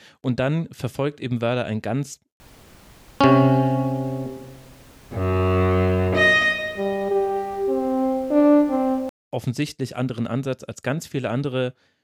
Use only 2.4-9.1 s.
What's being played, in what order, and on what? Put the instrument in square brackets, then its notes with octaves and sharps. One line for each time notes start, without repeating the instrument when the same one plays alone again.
[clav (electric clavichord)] C3 C#4
[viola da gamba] F#2
D#5
[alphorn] G3
G4
C4
D4
C4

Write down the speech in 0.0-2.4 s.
Und dann verfolgt eben Werder einen ganz